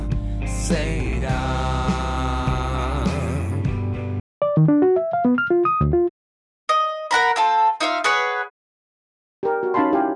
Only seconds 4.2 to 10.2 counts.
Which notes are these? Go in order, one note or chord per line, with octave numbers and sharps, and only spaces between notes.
D5
D#3
D4
F#4
E5
F5
B3
F6
F4
D#6
D2
F4
D#5
A#4 F#5 A#5 B5
C4 F4 A4
D#4 F4 E5 F5
G#4 B4 C#5 F#5
G4 A#4
F#4
C#4 D#4 F5 A5 B5 C6
E4 G4 F5 G#5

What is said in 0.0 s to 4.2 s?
se irá.